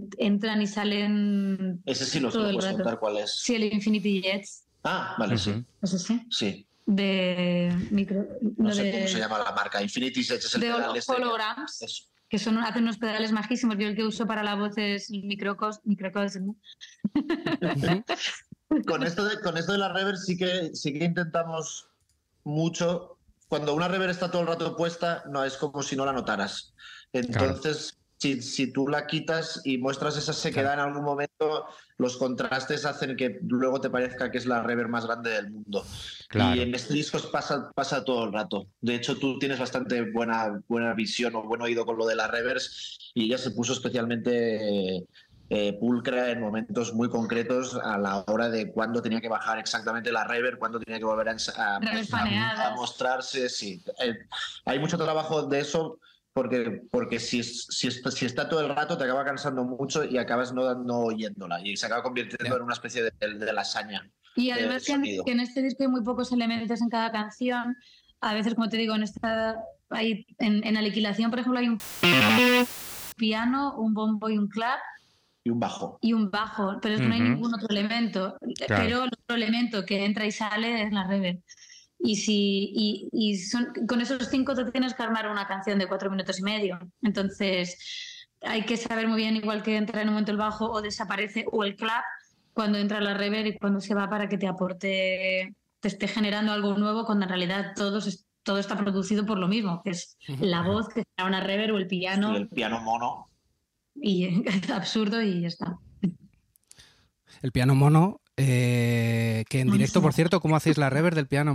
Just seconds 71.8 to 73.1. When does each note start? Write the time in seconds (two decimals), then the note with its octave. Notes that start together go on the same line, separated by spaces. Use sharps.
72.04 F3
72.12 C3
72.21 G#2
72.29 A2
72.38 B3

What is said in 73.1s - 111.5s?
piano, un bombo y un clap. Y un bajo. Y un bajo, pero no hay ningún otro elemento. Pero el otro elemento que entra y sale es la reverb. Y, si, y, y son, con esos cinco te tienes que armar una canción de cuatro minutos y medio. Entonces hay que saber muy bien, igual que entra en un momento el bajo o desaparece, o el clap, cuando entra la reverb y cuando se va para que te aporte, te esté generando algo nuevo, cuando en realidad todo, todo está producido por lo mismo, que es la voz, que será una reverb o el piano. el piano mono. Y es absurdo y ya está. El piano mono eh, que en directo, por cierto, ¿cómo hacéis la reverb del piano